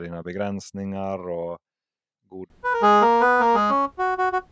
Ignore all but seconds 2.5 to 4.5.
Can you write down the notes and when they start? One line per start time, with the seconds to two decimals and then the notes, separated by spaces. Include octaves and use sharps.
2.64 B4
2.73 A#4
2.82 G#3 G#4
3.02 A#3 A#4
3.21 B3 B4
3.40 A#3 A#4
3.55 G#3 G#4
3.70 C#4
3.99 F#4
4.18 F#4
4.33 F#4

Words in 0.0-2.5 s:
dina begränsningar och god